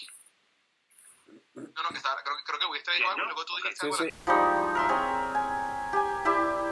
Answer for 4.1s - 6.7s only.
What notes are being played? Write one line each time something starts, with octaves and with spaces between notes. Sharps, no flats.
F3 G3 G#3 D#4
A#4 E5 C6
C4 G#4 C#5
G#5
G4 G#5
E4 G4 D5 E5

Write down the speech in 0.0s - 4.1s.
No, no, que estaba, creo, que- creo que dicho ¿Quién, algo, luego tú dijiste Sí, algo sí.